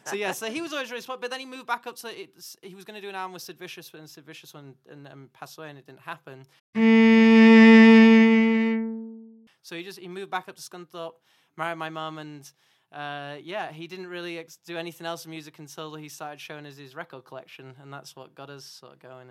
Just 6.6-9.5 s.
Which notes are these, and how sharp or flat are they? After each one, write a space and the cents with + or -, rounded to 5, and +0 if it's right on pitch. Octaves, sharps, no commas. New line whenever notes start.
A3 +35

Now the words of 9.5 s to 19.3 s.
So he just he moved back up to Scunthorpe, married my mum, and uh, yeah, he didn't really ex- do anything else in music until he started showing us his record collection, and that's what got us sort of going.